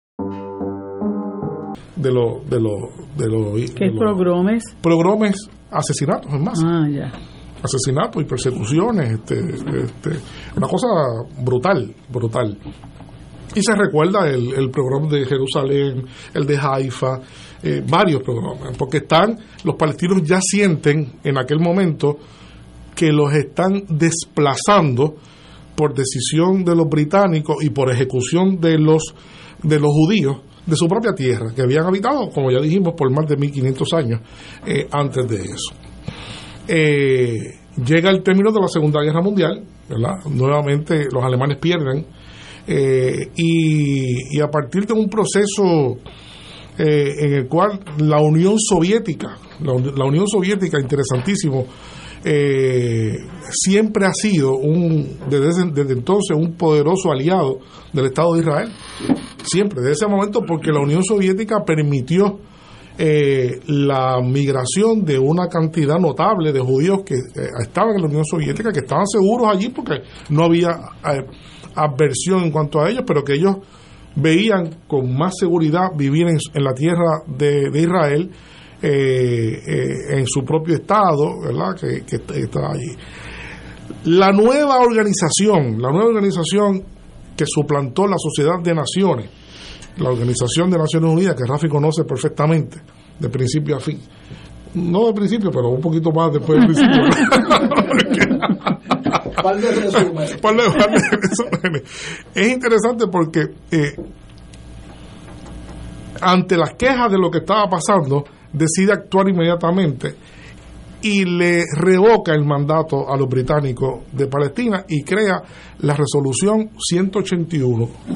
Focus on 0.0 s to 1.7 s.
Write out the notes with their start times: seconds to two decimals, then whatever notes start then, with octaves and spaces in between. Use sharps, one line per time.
0.19 G2
0.60 G2
1.01 G#3
1.42 D#3